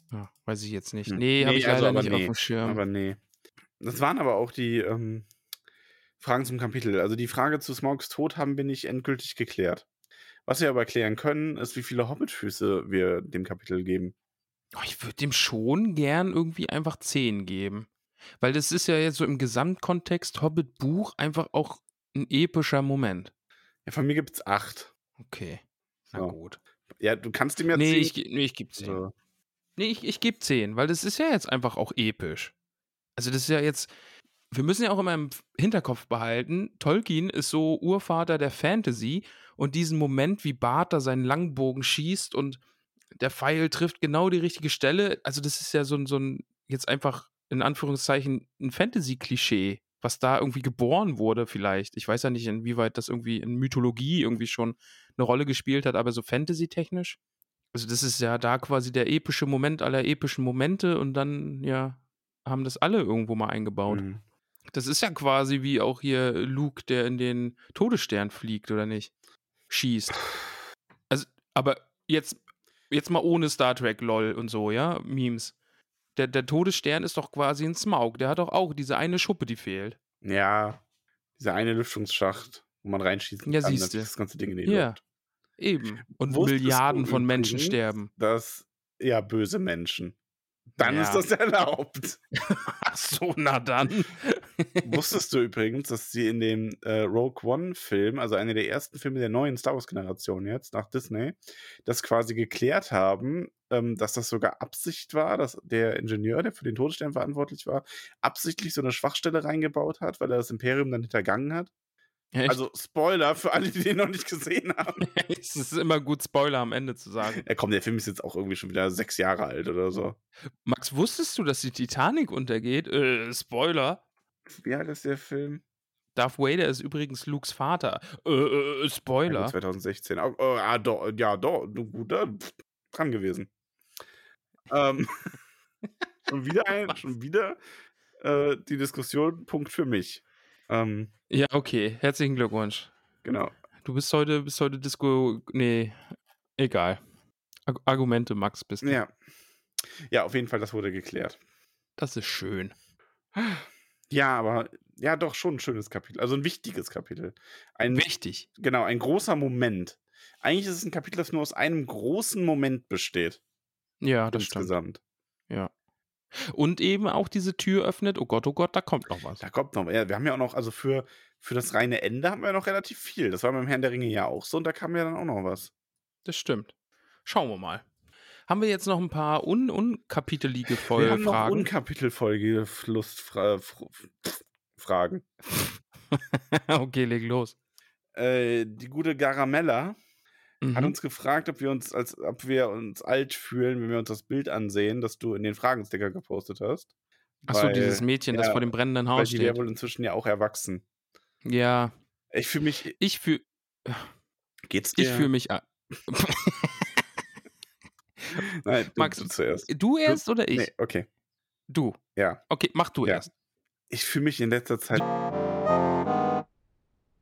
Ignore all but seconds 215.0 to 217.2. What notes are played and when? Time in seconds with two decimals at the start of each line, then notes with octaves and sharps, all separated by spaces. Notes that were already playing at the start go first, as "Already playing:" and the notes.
Already playing: C#3 F3 A#3
215.29 F2 D3 G3
215.66 F2 C3 F3 D#5
216.02 G2 D#3 G#3 B3